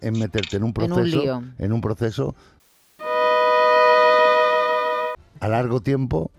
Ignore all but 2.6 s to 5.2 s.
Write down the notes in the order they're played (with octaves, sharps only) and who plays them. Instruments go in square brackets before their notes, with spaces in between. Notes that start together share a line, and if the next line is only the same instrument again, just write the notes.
[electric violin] B4 D#5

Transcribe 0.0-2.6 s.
es meterte en un En un proceso, en un proceso